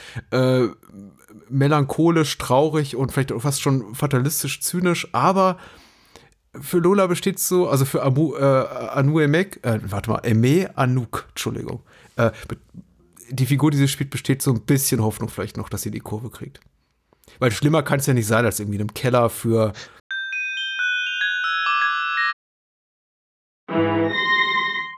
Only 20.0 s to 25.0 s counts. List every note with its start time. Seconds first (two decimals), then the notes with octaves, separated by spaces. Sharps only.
20.11 G6
20.33 D#7
20.57 G7
20.79 F#6
21.06 F7
21.21 G#6
21.44 E6
21.66 D6
21.82 G#6
22.17 A#6
23.71 G#2 E3
24.12 C6 A#6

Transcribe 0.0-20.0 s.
äh, melancholisch, traurig und vielleicht fast schon fatalistisch zynisch, aber für Lola besteht so, also für Amu, äh, Anu Emek, äh, warte mal, Eme Anouk, Entschuldigung. Äh, die Figur, die sie spielt, besteht so ein bisschen Hoffnung vielleicht noch, dass sie die Kurve kriegt. Weil schlimmer kann es ja nicht sein, als irgendwie in einem Keller für